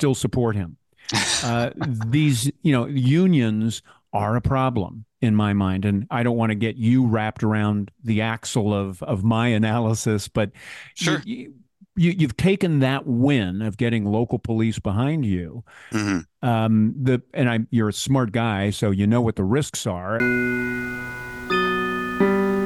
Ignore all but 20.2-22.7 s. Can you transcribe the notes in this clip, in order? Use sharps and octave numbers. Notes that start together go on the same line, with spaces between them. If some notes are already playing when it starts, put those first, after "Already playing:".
Already playing: B2 F#6 C7 D#7
F#3 D#6 A6 D#7 G7
G3